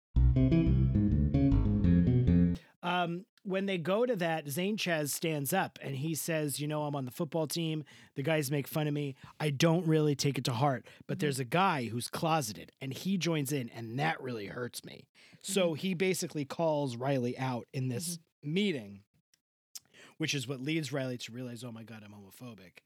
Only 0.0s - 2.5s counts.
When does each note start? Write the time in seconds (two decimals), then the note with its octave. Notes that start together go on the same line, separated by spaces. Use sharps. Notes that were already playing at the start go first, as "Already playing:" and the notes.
0.16 B1
0.36 C3
0.52 E3
0.66 C2
0.95 G#2
1.11 D2
1.34 C#3
1.52 G#1
1.65 G#2
1.84 F2
2.07 B2
2.27 F2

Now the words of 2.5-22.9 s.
Um, when they go to that, Zane Chaz stands up and he says, "You know, I'm on the football team. The guys make fun of me. I don't really take it to heart, but mm-hmm. there's a guy who's closeted, and he joins in, and that really hurts me. So mm-hmm. he basically calls Riley out in this mm-hmm. meeting." Which is what leads Riley to realize, oh my God, I'm homophobic.